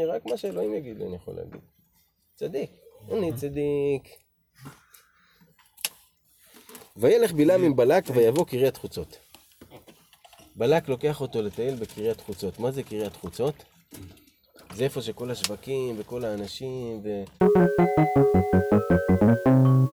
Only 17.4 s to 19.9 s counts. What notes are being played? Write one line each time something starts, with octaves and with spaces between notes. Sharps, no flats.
F#3 G#4
F#3
F3 C#5
F3 F#5
D#3 F#5
C#3 G#4
F#2 F#5
F#2 C#5
G#2 A#4
F2 C#5
F#2 F#4
G#2
A#2 C#5
C3 D#4
C#6